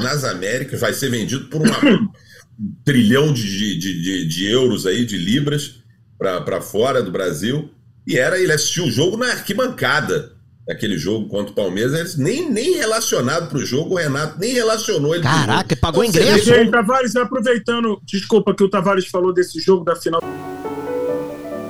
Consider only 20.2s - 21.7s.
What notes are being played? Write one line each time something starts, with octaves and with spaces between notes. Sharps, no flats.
F#2 D3 F#3 F#4
F#4
F#2 D3 F#3 A4
B4
D2 D3 F#3 D5
D5
E5
A2 F#3 D5